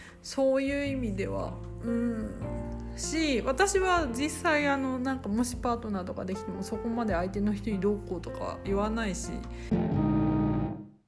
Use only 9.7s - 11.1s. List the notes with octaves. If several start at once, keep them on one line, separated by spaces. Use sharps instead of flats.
D#1 F3 A3
A#1 G#2 D3 D#4